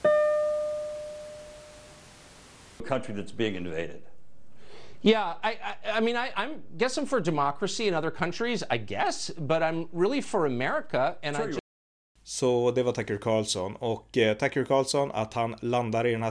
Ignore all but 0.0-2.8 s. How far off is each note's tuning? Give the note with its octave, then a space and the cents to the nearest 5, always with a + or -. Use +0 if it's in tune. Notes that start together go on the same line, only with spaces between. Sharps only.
D5 +45